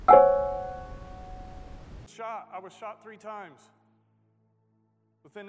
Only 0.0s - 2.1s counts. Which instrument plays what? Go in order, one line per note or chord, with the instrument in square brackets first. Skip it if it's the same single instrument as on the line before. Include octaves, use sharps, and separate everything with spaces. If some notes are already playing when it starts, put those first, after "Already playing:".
[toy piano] C5 G#5 E6 [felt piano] C#5 F#5